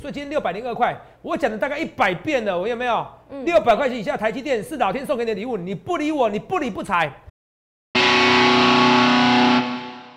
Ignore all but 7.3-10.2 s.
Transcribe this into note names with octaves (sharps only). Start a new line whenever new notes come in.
B2 C#4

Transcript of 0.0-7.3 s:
所以今天六百零二块，我讲了大概一百遍了，我有没有？嗯六百块钱以下台积电是老天送给你的礼物，你不理我，你不理不睬。